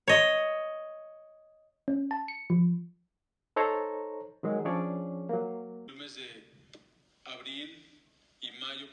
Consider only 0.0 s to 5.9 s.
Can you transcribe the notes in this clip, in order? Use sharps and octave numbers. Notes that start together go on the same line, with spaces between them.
C#5 D#5
C#4
A5
C#7
F3
D#4 A4 C5 C#5 A#5
D#3 F#3 G#3
F3 C#4 D4 G#4 C#5 D5
F#3 A#3